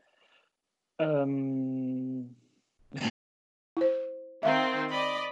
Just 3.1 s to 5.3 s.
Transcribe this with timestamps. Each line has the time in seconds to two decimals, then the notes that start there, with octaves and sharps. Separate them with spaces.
3.77 E4 C5
4.43 D#3 C4 E5 F5 A#5
4.90 D5 D#5 B5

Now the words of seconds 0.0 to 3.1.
Ähm,